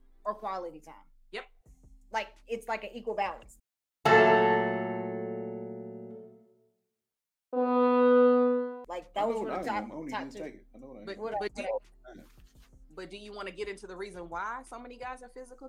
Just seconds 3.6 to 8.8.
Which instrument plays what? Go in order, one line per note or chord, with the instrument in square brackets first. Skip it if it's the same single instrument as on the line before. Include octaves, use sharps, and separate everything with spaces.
[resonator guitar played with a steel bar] A#2 F#3 A3 A4 F5 A5
[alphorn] B3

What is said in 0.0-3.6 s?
or quality time. Yep. Like it's like an equal balance.